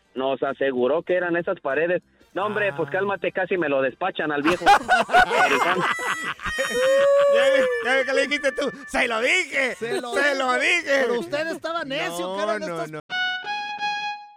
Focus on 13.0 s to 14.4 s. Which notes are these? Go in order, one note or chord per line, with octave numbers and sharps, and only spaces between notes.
F#5
G#5
G#5